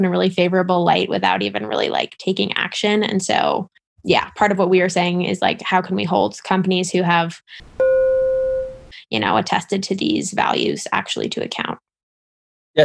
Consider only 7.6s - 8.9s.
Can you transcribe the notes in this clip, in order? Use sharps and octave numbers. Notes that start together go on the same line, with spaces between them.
C5